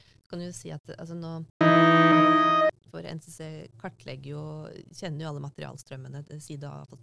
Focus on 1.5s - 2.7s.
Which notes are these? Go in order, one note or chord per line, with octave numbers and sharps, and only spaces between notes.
E3 D#4
D#5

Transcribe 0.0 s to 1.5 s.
så kan jeg jo si at altså nå,